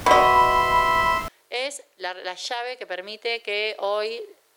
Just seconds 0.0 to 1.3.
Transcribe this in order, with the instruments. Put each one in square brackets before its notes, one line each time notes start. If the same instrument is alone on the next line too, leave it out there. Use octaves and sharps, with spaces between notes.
[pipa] B2 D#5 [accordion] E5 C6 [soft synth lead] B5